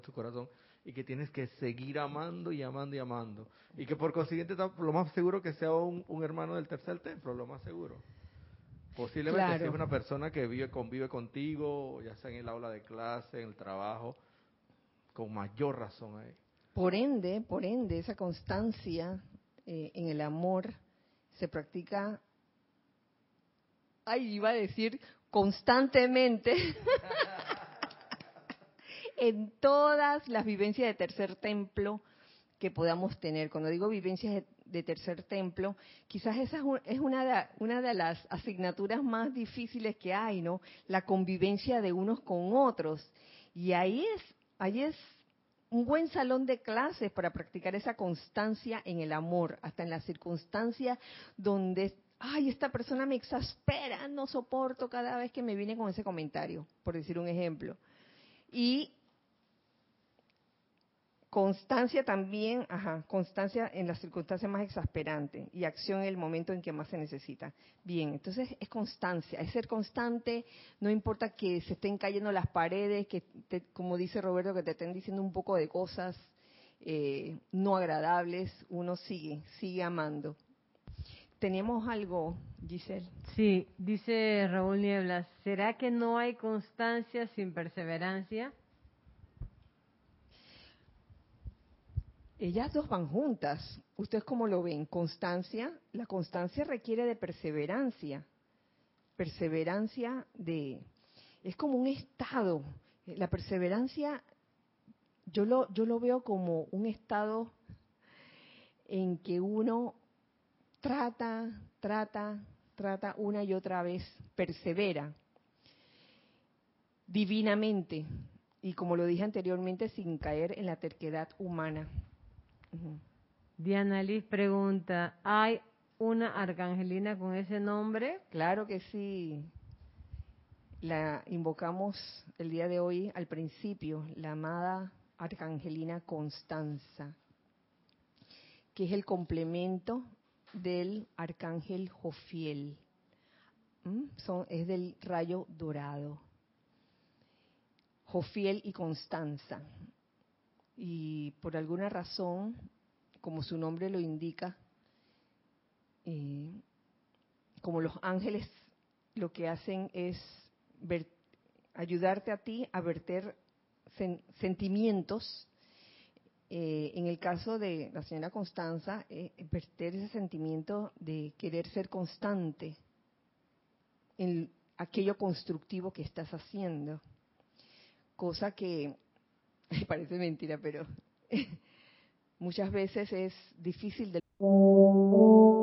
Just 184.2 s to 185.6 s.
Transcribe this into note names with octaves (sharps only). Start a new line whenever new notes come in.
G3
G3
A3